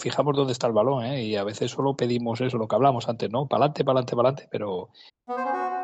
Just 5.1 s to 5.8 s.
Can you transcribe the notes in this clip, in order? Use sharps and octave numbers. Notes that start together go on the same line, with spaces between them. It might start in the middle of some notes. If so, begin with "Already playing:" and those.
B3
C5
C#4
F#4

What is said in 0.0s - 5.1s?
fijamos dónde está el balón, ¿eh? Y a veces solo pedimos eso, lo que hablamos antes, ¿no? Adelante, para adelante. Pero